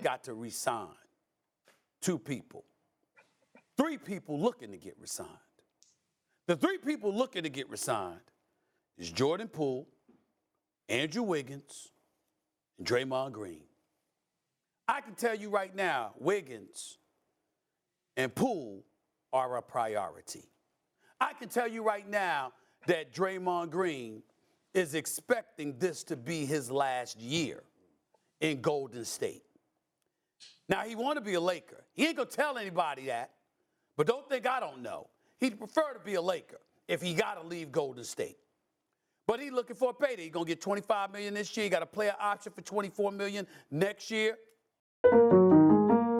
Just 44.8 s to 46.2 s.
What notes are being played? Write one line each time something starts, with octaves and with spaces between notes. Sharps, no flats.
B4
A#3 A#4
F#3 F#4
D#3 D#4
G#3 G#4
A#3 A#4